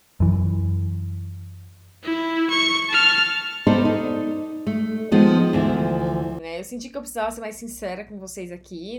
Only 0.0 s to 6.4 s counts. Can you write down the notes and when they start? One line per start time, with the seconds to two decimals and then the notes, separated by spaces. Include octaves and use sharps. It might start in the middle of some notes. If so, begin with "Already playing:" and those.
0.20 F#2 E3
2.03 E4
2.50 C#6
2.89 A5 F6
3.67 B3 D4 D#4 A4 B4 C5
3.85 D#4
4.67 A3
5.12 D#3 F3 G#3 B3
5.53 D2 E3 F3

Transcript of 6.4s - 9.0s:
né? Eu senti que eu precisava ser mais sincera com vocês aqui,